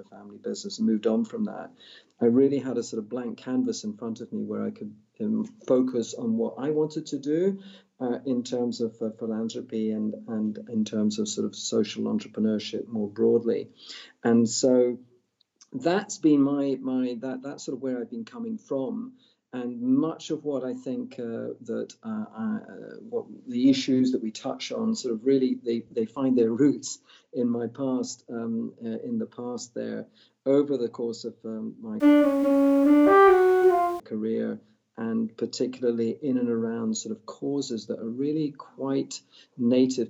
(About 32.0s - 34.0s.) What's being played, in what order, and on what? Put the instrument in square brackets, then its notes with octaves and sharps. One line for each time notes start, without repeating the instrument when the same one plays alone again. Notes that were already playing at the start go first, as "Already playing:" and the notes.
[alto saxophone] D4
C#4
C#4
D4
G4
F#4
F#4
F4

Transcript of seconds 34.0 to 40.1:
career and particularly in and around sort of causes that are really quite native